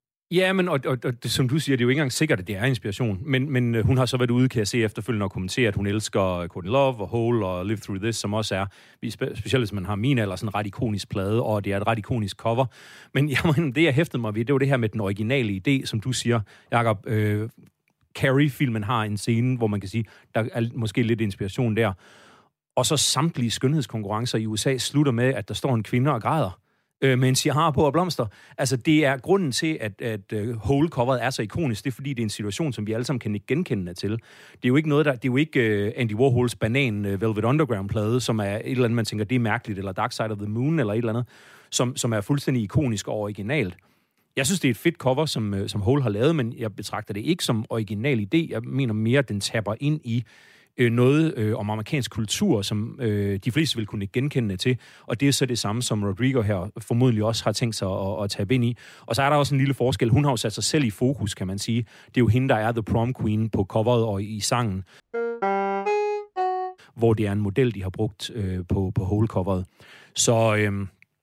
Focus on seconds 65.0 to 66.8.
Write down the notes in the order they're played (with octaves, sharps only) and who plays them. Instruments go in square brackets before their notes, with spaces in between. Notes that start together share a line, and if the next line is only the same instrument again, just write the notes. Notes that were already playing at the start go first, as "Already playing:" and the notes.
[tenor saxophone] A#3
G3
G#4
F#4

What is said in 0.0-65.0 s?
Ja, men og, og, og det, som du siger, det er jo ikke engang sikkert, at det er inspiration. Men, men øh, hun har så været ude, kan jeg se efterfølgende, og kommentere, at hun elsker Courtney Love og Hole og Live Through This, som også er, specielt hvis man har min eller sådan en ret ikonisk plade, og det er et ret ikonisk cover. Men jamen, det, jeg hæftede mig ved, det var det her med den originale idé, som du siger, Jacob. Øh, Carrie-filmen har en scene, hvor man kan sige, der er måske lidt inspiration der. Og så samtlige skønhedskonkurrencer i USA slutter med, at der står en kvinde og græder øh, med en har på og blomster. Altså, det er grunden til, at, at uh, hole-coveret er så ikonisk. Det er, fordi det er en situation, som vi alle sammen kan genkende til. Det er jo ikke noget, der... Det er jo ikke uh, Andy Warhols banan uh, Velvet Underground-plade, som er et eller andet, man tænker, det er mærkeligt, eller Dark Side of the Moon, eller et eller andet, som, som er fuldstændig ikonisk og originalt. Jeg synes, det er et fedt cover, som, som Hole har lavet, men jeg betragter det ikke som original idé. Jeg mener mere, at den tapper ind i øh, noget øh, om amerikansk kultur, som øh, de fleste vil kunne genkende til, og det er så det samme, som Rodrigo her formodentlig også har tænkt sig at, at tage ind i. Og så er der også en lille forskel. Hun har jo sat sig selv i fokus, kan man sige. Det er jo hende, der er The Prom Queen på coveret og i sangen,